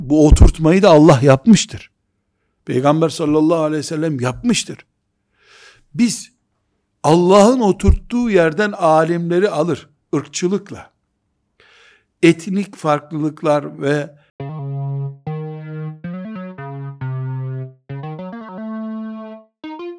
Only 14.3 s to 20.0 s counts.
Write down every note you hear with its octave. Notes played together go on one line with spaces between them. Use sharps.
C#3
D#3
C#3
D#3
F3
F#3
A3
F#3
C#3
C3
C#3
D#3
F#3
A#3
A3
F#3
A3
D#4
F4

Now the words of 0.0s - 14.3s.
Bu oturtmayı da Allah yapmıştır. Peygamber sallallahu aleyhi ve sellem yapmıştır. Biz Allah'ın oturttuğu yerden alimleri alır ırkçılıkla. Etnik farklılıklar ve